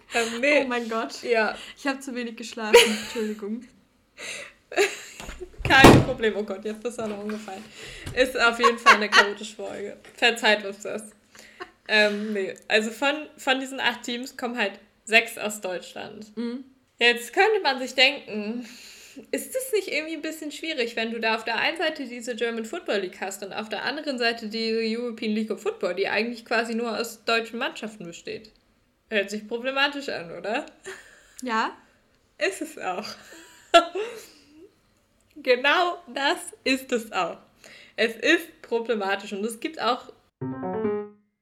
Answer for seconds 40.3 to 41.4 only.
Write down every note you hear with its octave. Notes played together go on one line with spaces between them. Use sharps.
C3
C4
F#3
A3
G#3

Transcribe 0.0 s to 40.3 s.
Ähm, nee. Oh mein Gott. Ja. Ich habe zu wenig geschlafen. Entschuldigung. Kein Problem. Oh Gott, jetzt du auch noch umgefallen. Ist auf jeden Fall eine chaotische Folge. Verzeiht uns das. Ähm, nee. Also von, von diesen acht Teams kommen halt sechs aus Deutschland. Mhm. Jetzt könnte man sich denken, ist das nicht irgendwie ein bisschen schwierig, wenn du da auf der einen Seite diese German Football League hast und auf der anderen Seite die European League of Football, die eigentlich quasi nur aus deutschen Mannschaften besteht? Hört sich problematisch an, oder? Ja. Ist es auch. genau das ist es auch. Es ist problematisch und es gibt auch